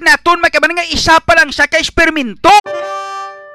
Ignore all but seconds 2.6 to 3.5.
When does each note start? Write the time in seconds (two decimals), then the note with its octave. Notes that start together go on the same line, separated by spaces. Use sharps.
2.66 G4 D5
2.73 F4
2.81 G4